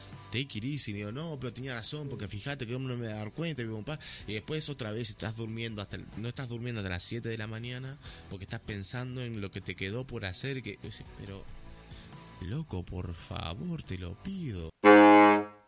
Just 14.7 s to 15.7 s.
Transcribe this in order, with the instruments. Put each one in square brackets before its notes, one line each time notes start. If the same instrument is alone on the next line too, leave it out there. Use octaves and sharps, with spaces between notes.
[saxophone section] G#2